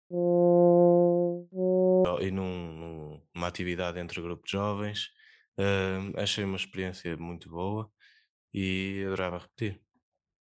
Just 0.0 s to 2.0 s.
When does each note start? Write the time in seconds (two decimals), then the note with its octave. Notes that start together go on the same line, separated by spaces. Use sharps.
0.13 F3
1.55 F#3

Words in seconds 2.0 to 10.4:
e num, numa atividade entre o grupo de jovens. Uh, achei uma experiência muito boa e adorava repetir.